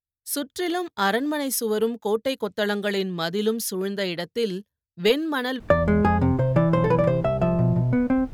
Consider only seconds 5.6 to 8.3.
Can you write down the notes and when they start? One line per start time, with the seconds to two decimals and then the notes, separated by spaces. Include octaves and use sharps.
5.70 E2 D5
5.88 G#3
6.04 F2 G#4
6.21 C3
6.39 C3 C5
6.56 E3 D5
6.73 B1 C5
6.84 A4
6.90 E3 B4
6.99 D5
7.07 C3 C5
7.24 C2 E5
7.41 F3 E5
7.59 B2
7.76 B2
7.93 B3
8.10 C4